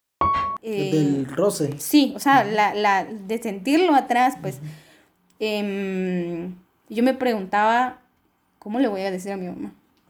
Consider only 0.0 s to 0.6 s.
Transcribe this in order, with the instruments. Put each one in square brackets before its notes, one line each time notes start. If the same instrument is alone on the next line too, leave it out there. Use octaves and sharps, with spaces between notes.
[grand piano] C#6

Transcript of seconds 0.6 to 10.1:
eh, Del roce. Sí, o sea, la, la, de sentirlo atrás, pues em, yo me preguntaba, ¿cómo le voy a decir a mi mamá?